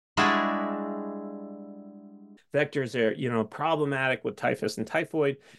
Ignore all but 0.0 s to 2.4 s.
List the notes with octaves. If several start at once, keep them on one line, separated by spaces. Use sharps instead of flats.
G3 G#3 D4 E4 F#4 G#4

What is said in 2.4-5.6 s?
vectors. They're you know problematic with typhus and typhoid.